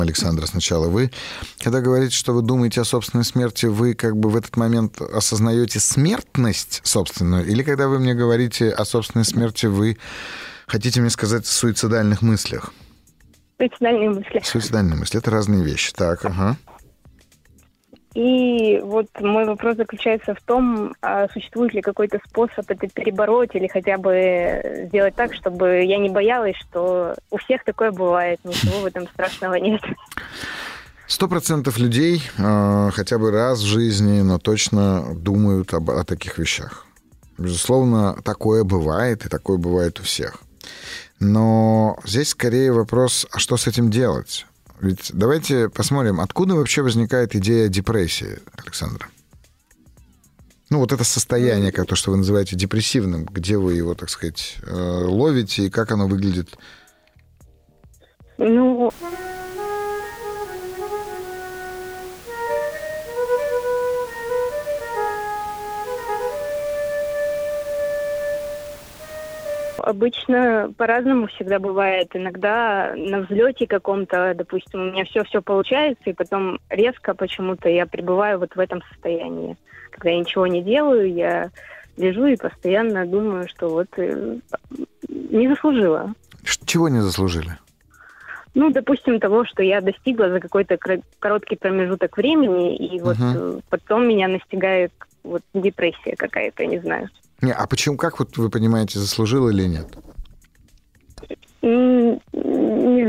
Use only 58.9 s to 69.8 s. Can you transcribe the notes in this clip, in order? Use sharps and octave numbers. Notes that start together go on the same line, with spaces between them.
F4
F#4
G#4
A#4
G#4
G#4
F#4
F#4
F#4
G#4
G#4
F#4
F#4
A#4
D5
D#5
A#4
B4
B4
D5
B4
B4
A#4
B4
D5
D5
A#4
G#4
B4
A#4
G#4
B4
D5
D5
D#5
D5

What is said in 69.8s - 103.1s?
обычно по-разному всегда бывает. Иногда на взлете каком-то, допустим, у меня все-все получается, и потом резко почему-то я пребываю вот в этом состоянии. Когда я ничего не делаю, я лежу и постоянно думаю, что вот э, не заслужила. Чего не заслужили? Ну, допустим, того, что я достигла за какой-то короткий промежуток времени, и вот uh потом меня настигает вот депрессия какая-то, не знаю. Не, а почему, как вот вы понимаете, заслужил или нет? Не